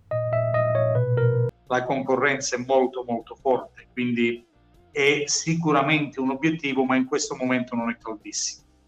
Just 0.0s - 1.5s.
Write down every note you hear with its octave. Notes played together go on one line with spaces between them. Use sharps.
A#2 D#5
A#2 E5
A#2 D#5
A#2 C#5
B2 B4
B2 A#4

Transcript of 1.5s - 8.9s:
la concorrenza è molto molto forte, quindi è sicuramente un obiettivo, ma in questo momento non è caldissimo.